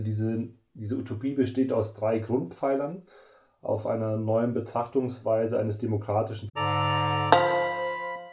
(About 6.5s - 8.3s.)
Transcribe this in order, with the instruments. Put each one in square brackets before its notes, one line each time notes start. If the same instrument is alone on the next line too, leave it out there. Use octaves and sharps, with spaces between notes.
[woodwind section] G#2 D3 [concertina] A4 D5 A#5
[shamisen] F3 [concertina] B5
[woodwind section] C5 F5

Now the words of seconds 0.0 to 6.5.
diese, diese Utopie besteht aus drei Grundpfeilern. Auf einer neuen Betrachtungsweise eines demokratischen